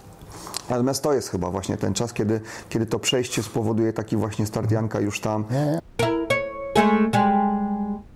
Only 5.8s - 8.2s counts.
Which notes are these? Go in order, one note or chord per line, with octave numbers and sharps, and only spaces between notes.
E4 A#4
C#5
G#3 A3 G#4
G3 G#3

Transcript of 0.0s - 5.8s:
Natomiast to jest chyba właśnie ten czas, kiedy, kiedy to przejście spowoduje taki właśnie start Janka już tam nie.